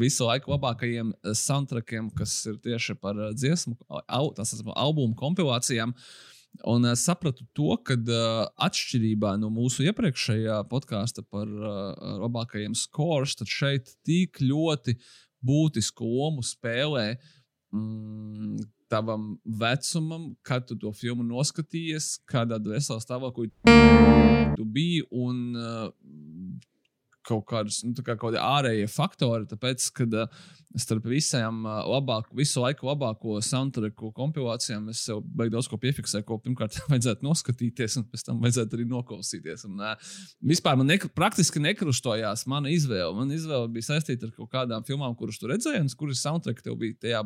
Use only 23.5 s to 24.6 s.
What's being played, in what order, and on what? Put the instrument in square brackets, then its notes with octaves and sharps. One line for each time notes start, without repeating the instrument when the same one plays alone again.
[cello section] D2 [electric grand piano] A#3